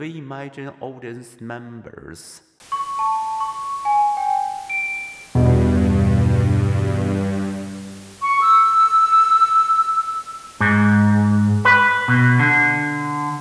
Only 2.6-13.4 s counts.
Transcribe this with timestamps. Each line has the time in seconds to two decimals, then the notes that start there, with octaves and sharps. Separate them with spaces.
2.72 C#6
2.99 A5
3.40 C#6
3.85 G#5
4.17 G5
4.70 D7
5.35 E2 G2 B2
8.22 C#6
8.41 E6
10.60 G#2
11.65 B4
12.08 B2
12.39 D3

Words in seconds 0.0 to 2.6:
we imagine audience members